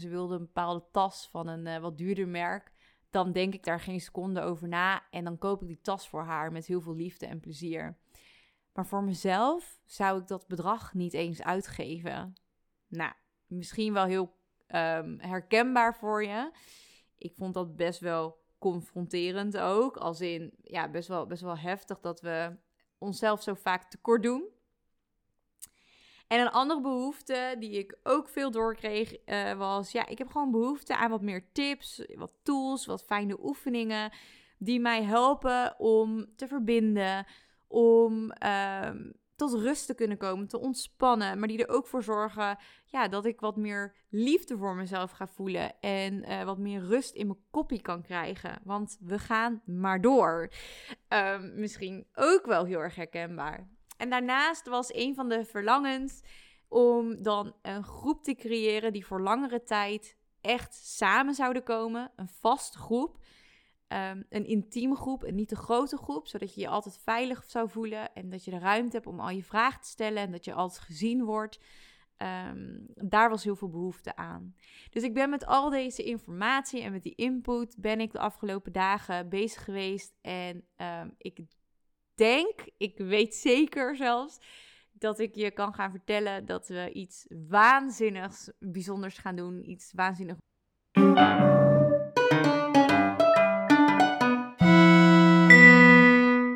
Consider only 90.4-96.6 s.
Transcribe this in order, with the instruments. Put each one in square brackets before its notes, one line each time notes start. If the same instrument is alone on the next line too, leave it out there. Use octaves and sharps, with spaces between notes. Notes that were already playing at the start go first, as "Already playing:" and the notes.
[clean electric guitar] G3 [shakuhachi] C#4
[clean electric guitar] G2 B2 F#5 [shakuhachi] D4
[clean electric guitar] C#2 G2 [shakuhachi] D5
[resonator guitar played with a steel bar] B4
D#3
D4
C#4
G2
E5
G3
D4
G3
F#5
B3
[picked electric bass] F3 [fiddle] E4 F#5
[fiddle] B3 [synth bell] B6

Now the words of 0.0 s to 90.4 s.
ze wilde een bepaalde tas van een uh, wat duurder merk. Dan denk ik daar geen seconde over na en dan koop ik die tas voor haar met heel veel liefde en plezier. Maar voor mezelf zou ik dat bedrag niet eens uitgeven. Nou, misschien wel heel um, herkenbaar voor je. Ik vond dat best wel confronterend ook. Als in, ja, best wel, best wel heftig dat we onszelf zo vaak tekort doen. En een andere behoefte die ik ook veel doorkreeg uh, was, ja, ik heb gewoon behoefte aan wat meer tips, wat tools, wat fijne oefeningen die mij helpen om te verbinden, om uh, tot rust te kunnen komen, te ontspannen, maar die er ook voor zorgen ja, dat ik wat meer liefde voor mezelf ga voelen en uh, wat meer rust in mijn koppie kan krijgen. Want we gaan maar door. Um, misschien ook wel heel erg herkenbaar. En daarnaast was een van de verlangens om dan een groep te creëren die voor langere tijd echt samen zouden komen, een vaste groep. Um, een intieme groep, een niet te grote groep, zodat je je altijd veilig zou voelen en dat je de ruimte hebt om al je vragen te stellen en dat je altijd gezien wordt. Um, daar was heel veel behoefte aan. Dus ik ben met al deze informatie en met die input ben ik de afgelopen dagen bezig geweest en um, ik denk, ik weet zeker zelfs, dat ik je kan gaan vertellen dat we iets waanzinnigs bijzonders gaan doen, iets waanzinnig